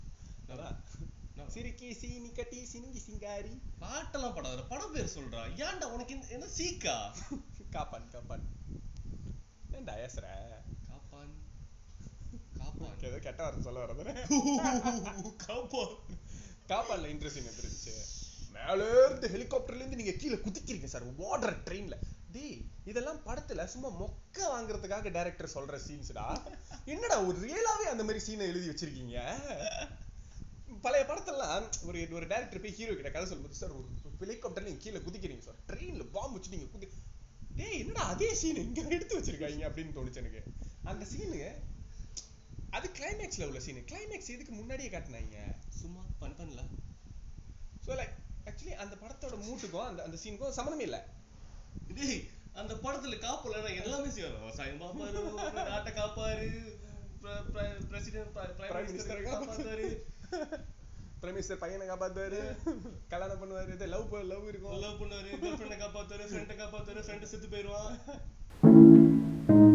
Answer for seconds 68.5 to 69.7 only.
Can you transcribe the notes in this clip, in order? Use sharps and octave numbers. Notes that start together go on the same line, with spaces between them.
D#3 A3 C#4 E4
A2 G#3 D#4